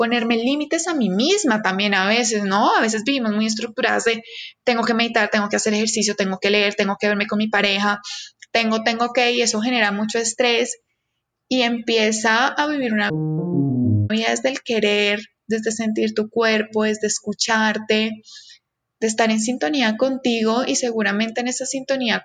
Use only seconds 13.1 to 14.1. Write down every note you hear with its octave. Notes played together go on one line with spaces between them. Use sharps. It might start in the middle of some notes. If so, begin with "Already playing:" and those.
Already playing: D#3
F3
C#3
B2
G#2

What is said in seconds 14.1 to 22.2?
vida desde el querer, desde sentir tu cuerpo, desde escucharte, de estar en sintonía contigo y seguramente en esa sintonía